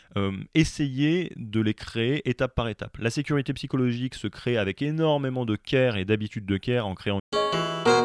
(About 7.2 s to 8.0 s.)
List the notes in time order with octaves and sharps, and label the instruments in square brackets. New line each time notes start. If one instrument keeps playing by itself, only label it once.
[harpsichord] C#4 [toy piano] G#4 D#5
[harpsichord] E3 [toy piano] F4 G4
[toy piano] B5
[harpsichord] B2 C5 G#5 [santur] A#4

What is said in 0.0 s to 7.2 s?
euh, essayez de les créer étape par étape. La sécurité psychologique se crée avec énormément de care et d'habitude de care en créant